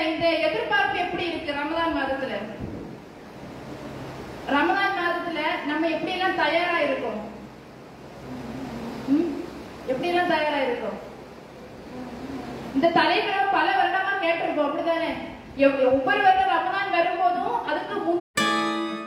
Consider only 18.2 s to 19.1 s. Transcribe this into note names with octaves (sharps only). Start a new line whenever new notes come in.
A3 E4 D5 G#5 D#6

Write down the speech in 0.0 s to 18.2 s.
இந்த எதிர்பார்ப்பு எப்படி இருக்கு ரமதான் மாதத்துல? ரமதான் மாதத்துல நம்ம எப்படி எல்லாம் தயாரா இருக்கோம்? எப்படி எல்லாம் தயாரா இருக்கோம்? இந்த தலைவரை பல வருடமா கேட்டிருக்கோம் அப்படிதானே ஒவ்வொரு வருடம் ரமணான் வரும்போதும் அதுக்கு